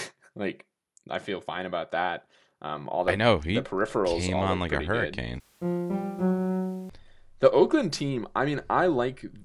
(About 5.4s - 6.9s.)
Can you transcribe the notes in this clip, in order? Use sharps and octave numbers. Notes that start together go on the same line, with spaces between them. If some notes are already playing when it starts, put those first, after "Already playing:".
F3
G3
F#3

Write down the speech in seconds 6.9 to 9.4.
good. The Oakland team, I mean, I like